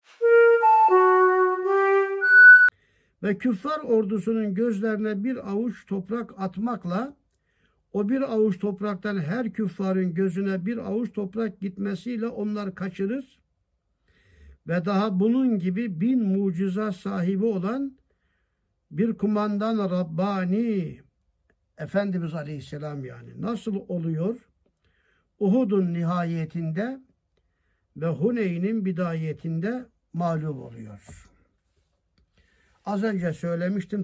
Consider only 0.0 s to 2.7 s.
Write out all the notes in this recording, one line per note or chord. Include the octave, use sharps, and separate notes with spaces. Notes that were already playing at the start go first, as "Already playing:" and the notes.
A#4
A5
F#4
G4
F#6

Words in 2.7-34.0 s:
Ve küffar ordusunun gözlerine bir avuç toprak atmakla o bir avuç topraktan her küffarın gözüne bir avuç toprak gitmesiyle onlar kaçırır. Ve daha bunun gibi bin muciza sahibi olan bir kumandan Rabbani Efendimiz Aleyhisselam yani nasıl oluyor? Uhud'un nihayetinde ve Huneyn'in bidayetinde mağlup oluyor. Az önce söylemiştim